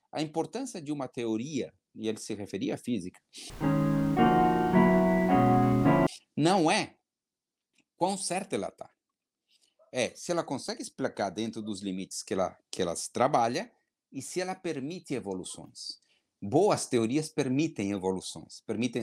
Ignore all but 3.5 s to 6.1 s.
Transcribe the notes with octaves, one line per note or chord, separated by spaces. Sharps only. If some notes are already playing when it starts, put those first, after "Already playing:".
D#3 G#3 C#4
D3 F3 A#3 D#4 F#4
F#3 B3 E4
B2 G#3 C#4 F#4
D3 F3 A#3 C#4 E4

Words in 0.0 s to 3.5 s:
a importância de uma teoria, e ele se referia à física,